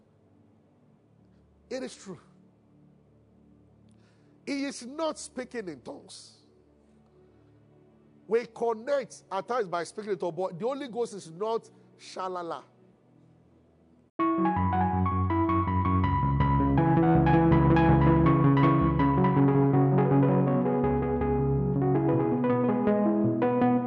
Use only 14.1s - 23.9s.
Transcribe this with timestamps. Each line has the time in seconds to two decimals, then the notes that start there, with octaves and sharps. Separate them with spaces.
14.19 E4 C#6
14.38 F#3
14.45 G#5
14.56 F#2 B5
14.73 F#3 F#5
14.81 G#5
14.93 F#2
15.06 C#6
15.12 F#2
15.30 E4 B5
15.48 F#2 C#6
15.67 F#2 B5
15.85 F#2 C#6
16.04 C#2 B5
16.23 C#2
16.40 C#2 B5
16.60 C#3
16.77 E3 G#5
16.97 E3
17.03 F#5
17.15 C#2
17.26 G#5
17.33 E3
17.51 C#2 B5
17.71 E3
17.76 G#5
17.89 C#2
18.01 B5
18.07 E3
18.25 C#3 C#6
18.44 C#3
18.57 B5
18.63 E3 C#6
18.81 C#2
18.99 C#3 B5
19.18 F#3
19.24 B5
19.36 C#3
19.48 G#4
19.54 C#3
19.73 C#3 F#4
19.92 F#3
19.98 G#4
20.05 B4
20.11 C#3 G#4
20.23 B4
20.28 F#3
20.47 B3 C#5
20.65 B3 G#4
20.84 C#2 G#4
21.02 B3 G#4
21.20 C#2 G#4
21.39 C#3
21.58 F#3
21.76 C#3
21.82 F#4
21.95 E4 G#4
22.09 B2 B4
22.19 G#4
22.32 B3
22.44 B4
22.50 B3
22.64 B4
22.69 G#3 G#4
22.87 G#3
23.05 E4
23.24 B2
23.42 B3 B4
23.61 B3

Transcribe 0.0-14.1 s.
It is true. He is not speaking in tongues. We connect at times by speaking to but the Holy Ghost is not shalala.